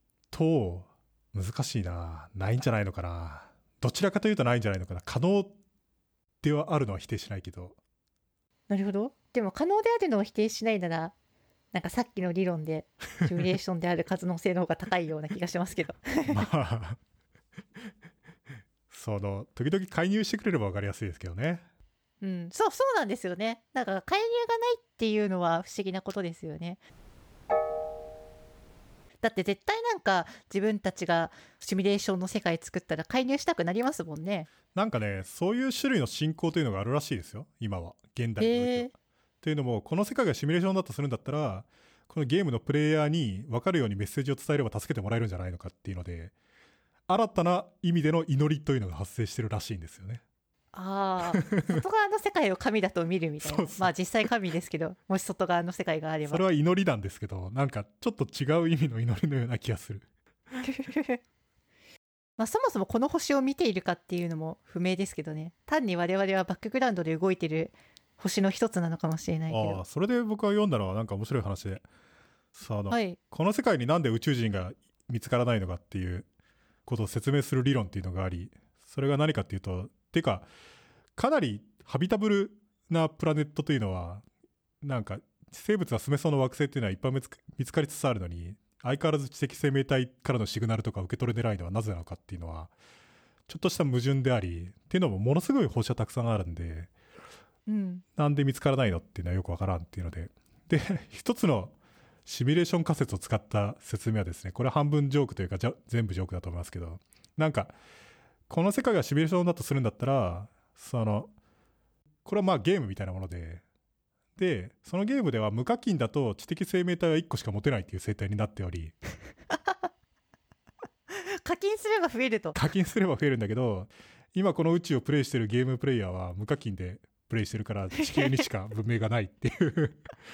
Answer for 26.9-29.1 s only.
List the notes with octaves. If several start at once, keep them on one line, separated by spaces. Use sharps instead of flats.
G4 A#4 D#5 F5 G5 G#5